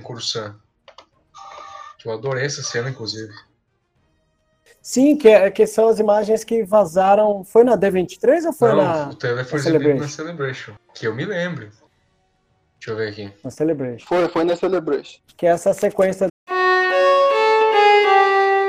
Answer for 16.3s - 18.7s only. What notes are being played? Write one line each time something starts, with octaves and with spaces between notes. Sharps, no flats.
F#4
C#5
A4
G#4
G4